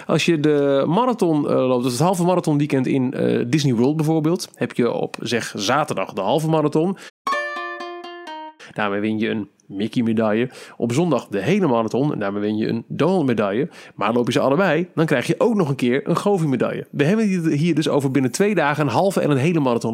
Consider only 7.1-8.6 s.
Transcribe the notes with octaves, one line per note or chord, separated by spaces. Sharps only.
C#6
F4 D5 D6
F4
F4
F4
D#4